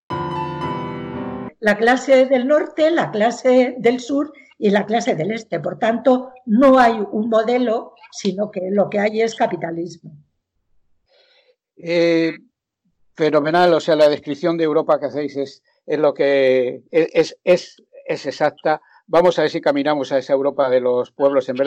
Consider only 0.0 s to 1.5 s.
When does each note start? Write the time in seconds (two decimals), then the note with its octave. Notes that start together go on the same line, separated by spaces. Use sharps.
0.10 E2 D3 F3 B5
0.31 B5
0.35 A5
0.61 F2 C3 E3 G3 B3 B5
1.12 E2 B2 G3 C4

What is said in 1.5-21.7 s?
La clase del norte, la clase del sur y la clase del este. Por tanto, no hay un modelo, sino que lo que hay es capitalismo. Eh, fenomenal, o sea, la descripción de Europa que hacéis es, es lo que es, es, es exacta vamos a ver si caminamos a esa Europa de los pueblos en vez